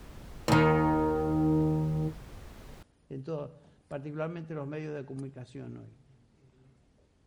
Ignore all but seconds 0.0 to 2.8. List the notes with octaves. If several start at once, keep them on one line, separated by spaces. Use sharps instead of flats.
D#2 D#3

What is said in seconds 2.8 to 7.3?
en todo, particularmente los medios de comunicación hoy.